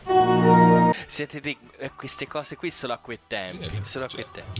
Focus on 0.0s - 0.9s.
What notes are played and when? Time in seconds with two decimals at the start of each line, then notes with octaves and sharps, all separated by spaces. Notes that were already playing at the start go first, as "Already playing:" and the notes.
0.08 A#2 F3 A#3 D#4 F#4
0.43 A#4